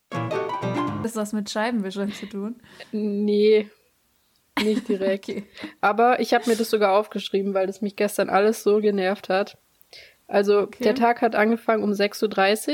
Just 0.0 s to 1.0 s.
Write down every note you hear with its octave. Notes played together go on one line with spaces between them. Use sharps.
A#2 E3 A#3 C#5
F#4 G4 A4 D#5
G5 B5
B2 F3 G3 G4
D4 F4 G5 G#5 C6
D2 G#2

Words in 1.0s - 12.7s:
das was mit Scheibenwischern zu tun? Nee, nicht direkt. Okay. Aber ich habe mir das sogar aufgeschrieben, weil das mich gestern alles so genervt hat. Also, Okay. der Tag hat angefangen um 6.30